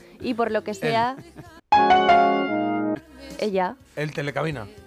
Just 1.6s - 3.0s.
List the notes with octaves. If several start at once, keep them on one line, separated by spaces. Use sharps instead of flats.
F3 G#3 C#4 F#4 G#5
F#5
F5
A#2 G#3 D#4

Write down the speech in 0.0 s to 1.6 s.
y por lo que sea,